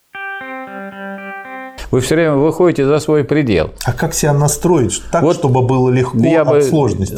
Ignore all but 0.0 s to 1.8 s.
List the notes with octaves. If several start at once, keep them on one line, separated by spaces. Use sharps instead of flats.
G4
C4
G3
G3
G4
C4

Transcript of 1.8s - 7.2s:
Вы все время выходите за свой предел. А как себя настроить так, Вот чтобы было легко я от бы- сложности?